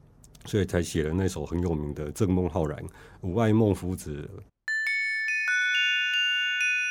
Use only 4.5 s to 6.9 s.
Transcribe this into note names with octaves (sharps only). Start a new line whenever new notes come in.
A6
C#7
D#7
F#6
F7
F7
D#7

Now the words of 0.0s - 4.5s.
所以才写了那首很有名的《赠孟浩然》，吾爱孟夫子，